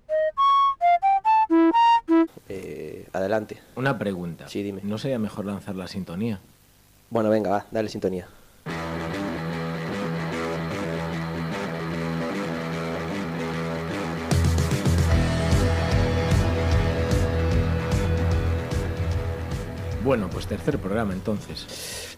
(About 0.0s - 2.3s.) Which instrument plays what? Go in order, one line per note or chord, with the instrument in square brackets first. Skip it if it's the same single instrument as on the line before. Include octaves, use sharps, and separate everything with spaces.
[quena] D#5
C#6
F5
G5
A5
E4
A#5
E4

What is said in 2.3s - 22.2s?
Eh, adelante. Una pregunta. Sí, dime. ¿No sería mejor lanzar la sintonía? Bueno, venga, va, dale sintonía. Bueno, pues tercer programa entonces.